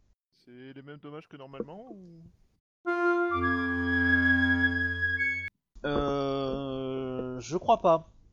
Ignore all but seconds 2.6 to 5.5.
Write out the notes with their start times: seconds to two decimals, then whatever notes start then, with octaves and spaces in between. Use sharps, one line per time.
2.86 F4 F6
3.31 F2 D6
3.43 G#6
5.18 C#7